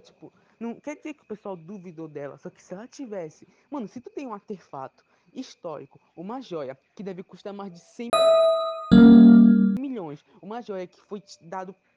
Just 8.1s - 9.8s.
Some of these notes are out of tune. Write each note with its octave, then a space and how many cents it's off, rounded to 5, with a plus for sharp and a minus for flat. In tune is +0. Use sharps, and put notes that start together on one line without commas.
E5 -15 D#6 -5
G3 +0 A#3 +0 C#4 +0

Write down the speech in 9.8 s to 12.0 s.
milhões, uma joia que foi dado